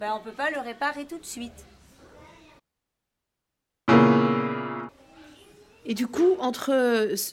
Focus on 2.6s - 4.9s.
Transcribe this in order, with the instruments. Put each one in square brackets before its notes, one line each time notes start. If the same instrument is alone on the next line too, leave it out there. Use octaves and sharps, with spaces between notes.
[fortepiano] A#2 C#3 E3 A#3 B3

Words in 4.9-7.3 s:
Et du coup, entre,